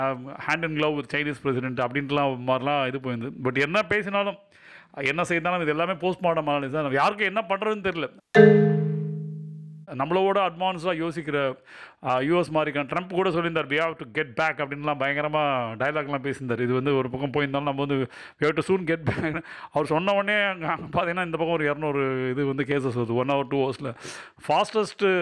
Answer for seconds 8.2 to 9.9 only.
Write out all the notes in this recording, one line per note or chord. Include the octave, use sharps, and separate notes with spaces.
D#3 G#3 G#4 A4 F5 A6